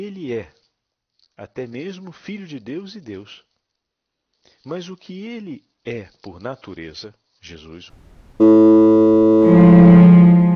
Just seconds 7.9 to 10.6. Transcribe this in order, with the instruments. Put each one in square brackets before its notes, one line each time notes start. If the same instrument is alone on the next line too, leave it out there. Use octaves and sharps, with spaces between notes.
[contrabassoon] A2
[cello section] F3 G#3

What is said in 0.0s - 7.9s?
ele é, até mesmo Filho de Deus e Deus. Mas o que ele é por natureza, Jesus,